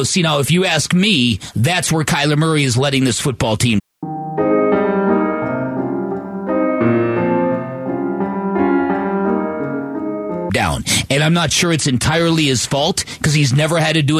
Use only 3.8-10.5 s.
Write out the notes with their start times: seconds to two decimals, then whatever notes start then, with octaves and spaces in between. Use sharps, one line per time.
4.03 D#3
4.37 G#3 C4 D#4
4.72 G3
5.07 A#3 D#4
5.42 C3
5.76 G3 C#4 F4
6.11 G3
6.47 C4 D#4
6.81 A#2
7.16 F3 C4
7.50 C3
7.86 G3 C#4 F4
8.20 G3
8.55 C#4 F4
8.89 G3
9.25 A#3 D#4
9.60 C#3
9.94 G#3 D#4
10.29 F3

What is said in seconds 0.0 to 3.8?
See now, if you ask me, that's where Kyler Murray is letting this football team